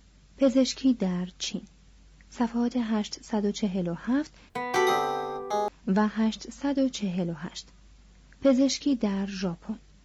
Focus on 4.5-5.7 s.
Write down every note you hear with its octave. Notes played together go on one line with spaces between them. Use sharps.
B3
F#4 G4 A4 B5
D3 C4 D#6
G#3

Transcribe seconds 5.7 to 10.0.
و 848 پزشکی در ژاپن.